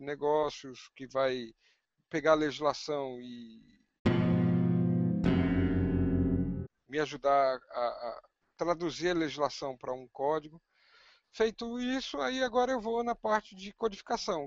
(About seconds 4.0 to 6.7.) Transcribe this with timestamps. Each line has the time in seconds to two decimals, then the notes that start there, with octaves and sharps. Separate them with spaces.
4.06 G#2 B2 F3
5.24 F1 F#2 C3